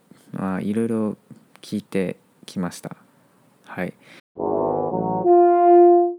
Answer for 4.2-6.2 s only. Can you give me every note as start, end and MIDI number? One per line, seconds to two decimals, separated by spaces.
4.37 4.90 32
4.37 4.90 40
4.90 5.19 33
4.90 5.19 54
5.23 6.10 65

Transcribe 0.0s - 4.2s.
まあいろいろ聞いてきました。はい。